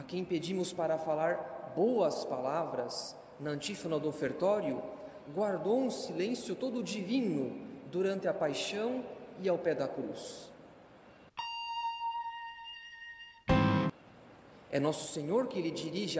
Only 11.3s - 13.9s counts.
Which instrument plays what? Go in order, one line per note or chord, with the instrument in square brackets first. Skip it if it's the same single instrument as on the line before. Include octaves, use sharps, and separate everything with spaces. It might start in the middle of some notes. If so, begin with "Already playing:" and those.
[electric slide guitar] A#5
[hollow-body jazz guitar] G#2 [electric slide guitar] D#3 G3 [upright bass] E3 [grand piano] C4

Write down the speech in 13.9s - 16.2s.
É nosso Senhor que lhe dirige